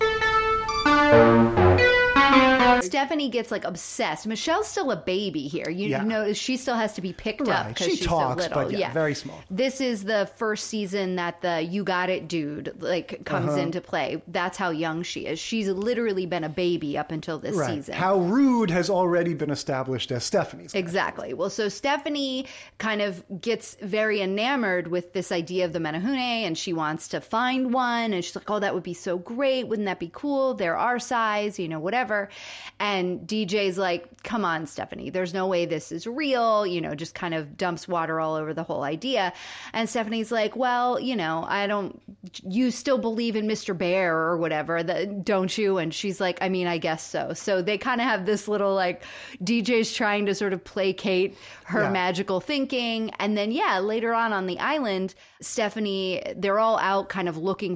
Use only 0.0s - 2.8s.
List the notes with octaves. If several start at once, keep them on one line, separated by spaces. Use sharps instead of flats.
A4
A4
D6
D4
A#2
F#2
B4
C#4
C4
B3